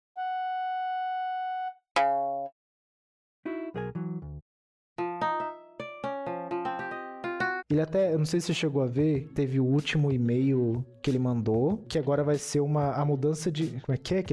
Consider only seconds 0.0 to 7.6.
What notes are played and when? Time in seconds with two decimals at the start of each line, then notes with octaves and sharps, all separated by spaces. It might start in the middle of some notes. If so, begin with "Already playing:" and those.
0.17 F#5
1.96 C#3
3.45 D#4 E4 F#4
3.74 B1 F#3 G#4 A#4 D5 G#5
3.95 E3 F#3
4.22 D2
4.98 F3
5.21 D#4
5.40 E5
5.80 D5
6.04 C#4
6.26 F3
6.51 F3
6.65 C4
6.79 G4
6.91 D#5
7.24 F4
7.40 F#4